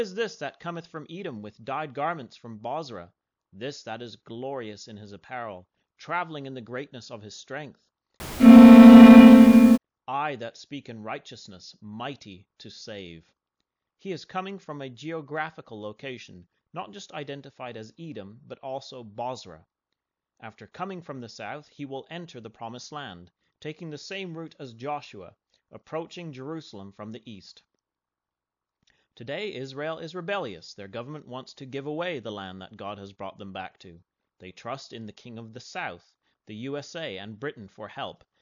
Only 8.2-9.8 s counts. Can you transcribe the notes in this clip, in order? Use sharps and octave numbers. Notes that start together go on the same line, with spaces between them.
A3 A#3 C4